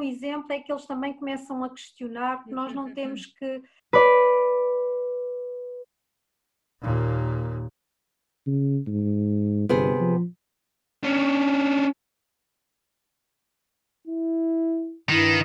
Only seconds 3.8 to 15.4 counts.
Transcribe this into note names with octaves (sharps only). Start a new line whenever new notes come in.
B4 D5
D#2 A#2
C#3
G#2
G1 C3 B3 G#4
F3
C#4 D4
E4
G2 D#3 E4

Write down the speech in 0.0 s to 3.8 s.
exemplo é que eles também começam a questionar, que nós não temos que.